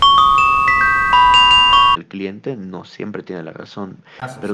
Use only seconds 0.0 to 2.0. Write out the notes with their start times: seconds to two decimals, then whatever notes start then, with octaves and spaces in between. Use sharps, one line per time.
0.02 C#6
0.18 D#6
0.38 E7
0.68 B6
0.81 G6
1.13 B5
1.34 F7
1.51 F7
1.73 C#6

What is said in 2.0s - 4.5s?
el cliente no siempre tiene la razón, pero